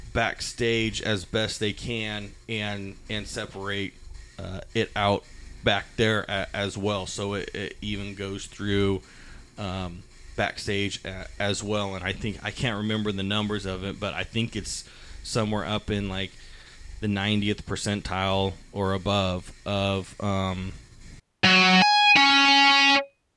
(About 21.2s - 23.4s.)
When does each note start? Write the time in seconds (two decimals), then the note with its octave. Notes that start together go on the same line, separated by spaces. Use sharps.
21.44 F#3
21.82 G#5
22.17 C#4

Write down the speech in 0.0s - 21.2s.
backstage as best they can, and and separate uh, it out back there a, as well. So it, it even goes through um, backstage a, as well. And I think I can't remember the numbers of it, but I think it's somewhere up in like the 90th percentile or above of um,